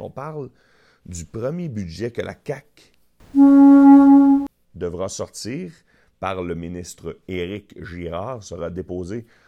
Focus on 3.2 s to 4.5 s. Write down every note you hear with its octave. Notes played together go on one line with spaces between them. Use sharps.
C#4